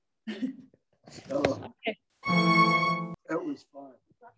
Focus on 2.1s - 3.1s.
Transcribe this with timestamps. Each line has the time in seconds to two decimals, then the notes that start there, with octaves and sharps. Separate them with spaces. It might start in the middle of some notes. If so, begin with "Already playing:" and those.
2.27 E3 F3 A3 C#6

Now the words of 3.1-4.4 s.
that was fun.